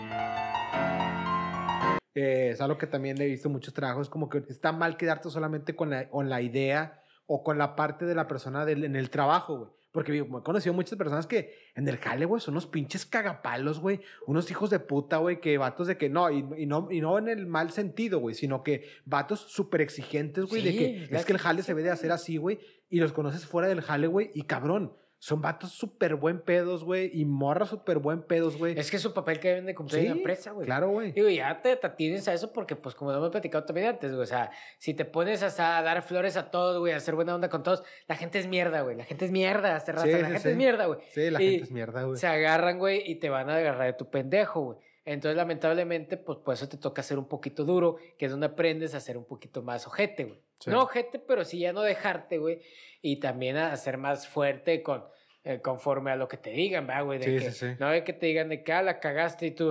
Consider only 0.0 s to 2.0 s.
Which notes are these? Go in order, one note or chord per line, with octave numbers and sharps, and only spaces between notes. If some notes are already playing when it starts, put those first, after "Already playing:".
Already playing: A2 A3 A5
F5
F#5
A5
A#5
F2 C#3 A3 F#5
A#5
C6
C#6
A#5
C3 D#3 F#3 C6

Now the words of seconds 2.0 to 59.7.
eh, es algo que también he visto en muchos trabajos. Como que está mal quedarte solamente con la, con la idea o con la parte de la persona del, en el trabajo, güey. Porque digo, he conocido muchas personas que en el jale, güey, son unos pinches cagapalos, güey. Unos hijos de puta, güey, que vatos de que no, y, y no, y no en el mal sentido, güey, sino que vatos súper exigentes, güey, de que es que el jale se ve de hacer así, güey, y los conoces fuera del jale, güey, y cabrón. Son vatos súper buen pedos, güey, y morras súper buen pedos, güey. Es que es su papel que deben de cumplir en la empresa, güey. Claro, güey. Digo, ya te, atienes a eso porque, pues, como hemos platicado también antes, güey, o sea, si te pones hasta a dar flores a todos, güey, a hacer buena onda con todos, la gente es mierda, güey. La gente es mierda, hace raza, Sí, la sí, gente es mierda, güey. Sí, la Y gente es mierda, güey. Se agarran, güey, y te van a agarrar de tu pendejo, güey. Entonces, lamentablemente, pues por eso te toca ser un poquito duro, que es donde aprendes a ser un poquito más ojete, güey. Sí. No ojete, pero sí ya no dejarte, güey. Y también a ser más fuerte con, eh, conforme a lo que te digan, ¿verdad, güey? De Sí, que, sí, sí. No de que te digan de que ah, la cagaste y tú.